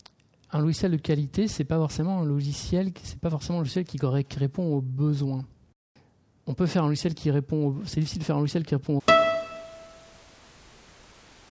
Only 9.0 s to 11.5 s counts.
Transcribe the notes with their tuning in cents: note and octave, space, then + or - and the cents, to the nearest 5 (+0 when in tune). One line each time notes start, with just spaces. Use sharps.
E5 -5